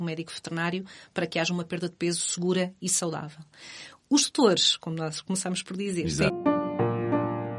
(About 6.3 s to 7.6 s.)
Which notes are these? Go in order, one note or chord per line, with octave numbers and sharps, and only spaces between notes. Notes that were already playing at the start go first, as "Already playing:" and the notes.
Already playing: F4
D4
A#2
D4